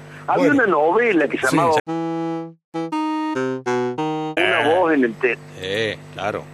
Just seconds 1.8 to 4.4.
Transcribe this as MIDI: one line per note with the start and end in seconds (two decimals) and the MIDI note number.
1.88 2.48 52
2.74 2.86 52
2.92 3.32 63
3.35 3.55 48
3.66 3.91 47
3.98 4.31 51